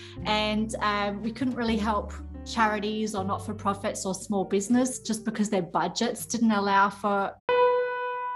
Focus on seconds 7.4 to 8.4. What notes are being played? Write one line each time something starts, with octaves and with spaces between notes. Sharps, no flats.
B4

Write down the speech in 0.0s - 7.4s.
And um, we couldn't really help charities or not for profits or small business just because their budgets didn't allow for,